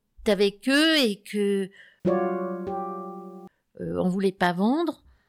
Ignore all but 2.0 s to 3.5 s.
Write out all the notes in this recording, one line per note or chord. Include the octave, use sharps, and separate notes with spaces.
F#3 G3 F4 F#4 C#5 D5
G4